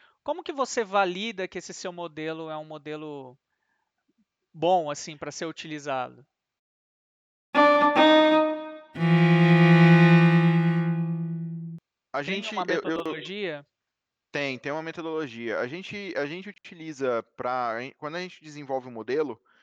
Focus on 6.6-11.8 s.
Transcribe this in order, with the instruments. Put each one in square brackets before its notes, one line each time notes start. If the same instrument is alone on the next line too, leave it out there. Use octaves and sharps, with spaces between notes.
[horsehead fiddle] D4
D#4
[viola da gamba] E3 F3